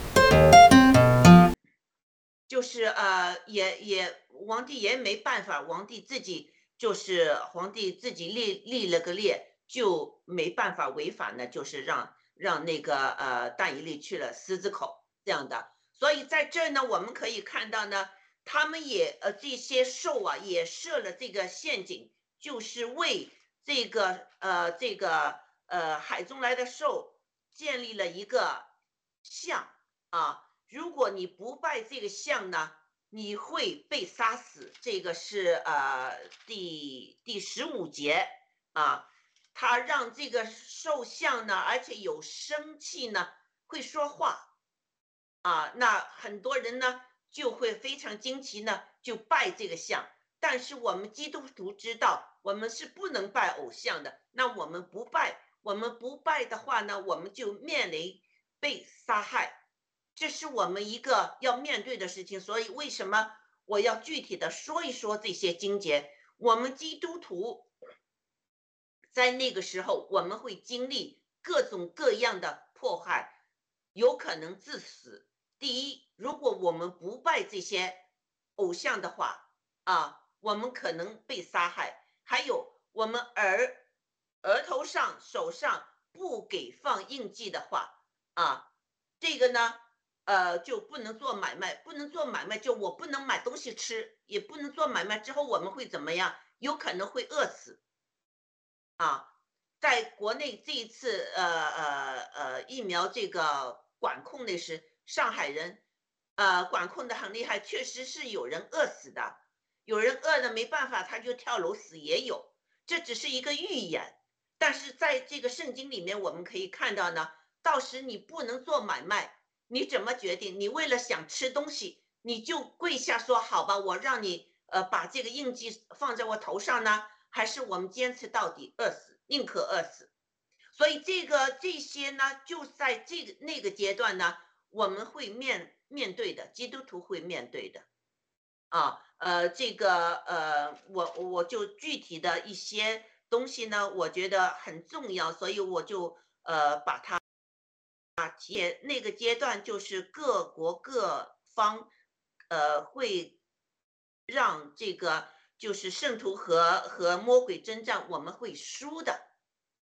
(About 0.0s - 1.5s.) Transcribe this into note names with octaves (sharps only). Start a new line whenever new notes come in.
C5
D#2
F5
C4
B2
F3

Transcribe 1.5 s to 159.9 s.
就是呃也也皇帝也没办法，皇帝自己就是皇帝自己立立了个列，就没办法违法呢，就是让让那个呃大以利去了狮子口这样的。所以在这儿呢，我们可以看到呢，他们也呃这些兽啊也设了这个陷阱，就是为这个呃这个呃海中来的兽建立了一个像啊。如果你不拜这个像呢，你会被杀死。这个是呃第第十五节啊，他让这个兽像呢，而且有生气呢，会说话。啊，那很多人呢就会非常惊奇呢，就拜这个像。但是我们基督徒知道，我们是不能拜偶像的。那我们不拜，我们不拜的话呢，我们就面临被杀害，这是我们一个要面对的事情。所以，为什么我要具体的说一说这些经节？我们基督徒在那个时候，我们会经历各种各样的迫害，有可能致死。第一，如果我们不拜这些偶像的话，啊，我们可能被杀害。还有，我们额额头上、手上不给放印记的话，啊，这个呢，呃，就不能做买卖，不能做买卖，就我不能买东西吃，也不能做买卖。之后我们会怎么样？有可能会饿死。啊，在国内这一次，呃呃呃，疫苗这个管控的是。上海人，呃，管控的很厉害，确实是有人饿死的，有人饿的没办法，他就跳楼死也有，这只是一个预言。但是在这个圣经里面，我们可以看到呢，到时你不能做买卖，你怎么决定？你为了想吃东西，你就跪下说好吧，我让你呃把这个印记放在我头上呢，还是我们坚持到底，饿死，宁可饿死。所以这个这些呢，就在这个那个阶段呢。我们会面面对的，基督徒会面对的，啊，呃，这个，呃，我我就具体的一些东西呢，我觉得很重要，所以我就呃把它啊提那个阶段，就是各国各方，呃，会让这个就是圣徒和和魔鬼征战，我们会输的，